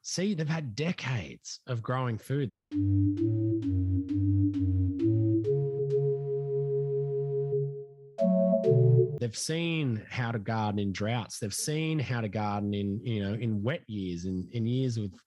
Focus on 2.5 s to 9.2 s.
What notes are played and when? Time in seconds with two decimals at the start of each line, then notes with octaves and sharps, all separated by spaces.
2.73 G2
3.19 A2
3.64 F#2
4.10 G2
4.56 F#2
5.01 A2
5.47 C#3
5.92 C#3
8.20 F#3 A3
8.65 B2 D3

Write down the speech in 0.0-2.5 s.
See, they've had decades of growing food.